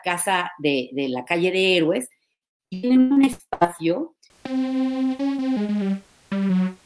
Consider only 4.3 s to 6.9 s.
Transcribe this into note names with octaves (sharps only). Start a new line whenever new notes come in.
C4
C#4
C4
G#3
G#3
G3
G3
F#3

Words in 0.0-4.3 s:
casa de, la calle de héroes tienen un espacio